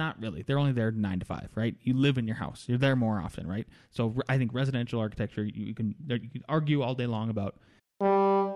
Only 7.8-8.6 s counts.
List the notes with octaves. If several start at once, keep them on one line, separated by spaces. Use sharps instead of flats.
G3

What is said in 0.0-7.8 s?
Not really. They're only there nine to five, right? You live in your house. You're there more often, right? So I think residential architecture you, can you can argue all day long about